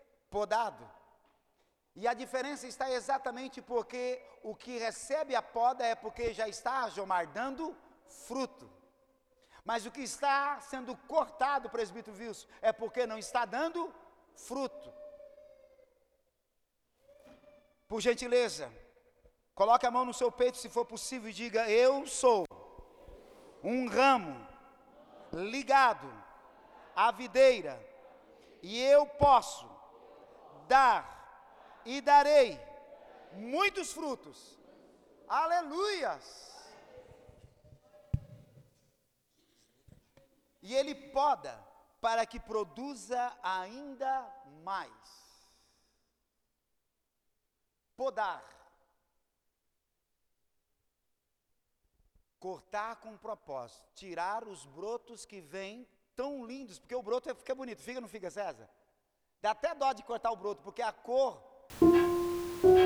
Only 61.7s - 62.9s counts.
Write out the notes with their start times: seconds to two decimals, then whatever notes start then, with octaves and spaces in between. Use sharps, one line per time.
61.82 F4
62.64 F#4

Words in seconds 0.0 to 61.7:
podado. E a diferença está exatamente porque o que recebe a poda é porque já está, Jomar, dando fruto. Mas o que está sendo cortado, presbítero Wilson, é porque não está dando fruto. Por gentileza, coloque a mão no seu peito, se for possível, e diga: Eu sou um ramo ligado à videira, e eu posso dar e darei muitos frutos. Aleluias! E ele poda para que produza ainda mais. Podar Cortar com propósito, tirar os brotos que vêm tão lindos, porque o broto fica bonito, fica ou não fica, César? Dá até dó de cortar o broto, porque a cor